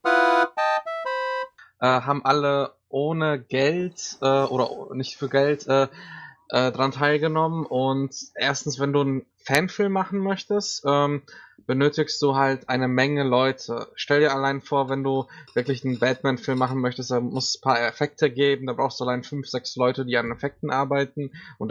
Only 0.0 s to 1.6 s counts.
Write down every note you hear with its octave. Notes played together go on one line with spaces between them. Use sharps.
E4 F4 B4 F#5 D#6 F6
D#5 G5 A5
E5
C5 B5